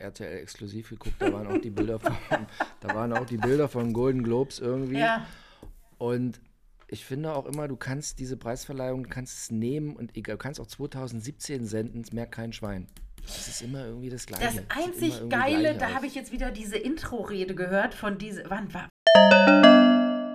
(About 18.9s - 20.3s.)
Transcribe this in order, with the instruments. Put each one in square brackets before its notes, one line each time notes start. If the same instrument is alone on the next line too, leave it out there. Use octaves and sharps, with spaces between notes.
[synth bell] E5
G3 D#5
G3 C#5
D4 C#5
B3 D#5